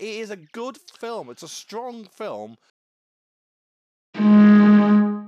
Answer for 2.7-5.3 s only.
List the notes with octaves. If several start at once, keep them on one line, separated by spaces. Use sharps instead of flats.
G#3